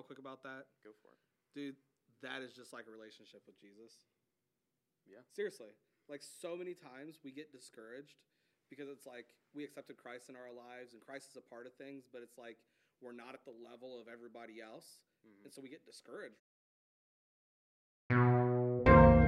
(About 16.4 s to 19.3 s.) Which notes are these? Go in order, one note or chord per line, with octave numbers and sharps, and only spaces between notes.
B2
B1 F2 D#3 A#3 C5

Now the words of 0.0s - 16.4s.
quick about that? go for it. Dude, that is just like a relationship with Jesus. Yeah. Seriously. Like so many times we get discouraged because it's like we accepted Christ in our lives and Christ is a part of things, but it's like we're not at the level of everybody else. Mm-hmm. And so we get discouraged